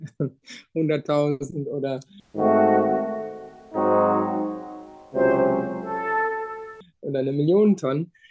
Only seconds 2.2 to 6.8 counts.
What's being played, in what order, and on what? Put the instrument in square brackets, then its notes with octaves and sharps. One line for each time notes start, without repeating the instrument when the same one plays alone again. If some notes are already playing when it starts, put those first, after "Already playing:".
[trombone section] G#2 D#3 A3 C4 [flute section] F#4
[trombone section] G#2 F#3 C4 D#4 F#4
[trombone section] C#2 C3 F#3 C#4 [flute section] C5
[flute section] A4